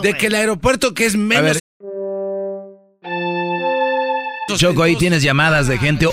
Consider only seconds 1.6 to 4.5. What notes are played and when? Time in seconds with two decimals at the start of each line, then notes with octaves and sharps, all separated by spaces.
1.82 G3
3.05 F3 A5
3.58 C4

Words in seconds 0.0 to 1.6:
de que el aeropuerto que es A menos...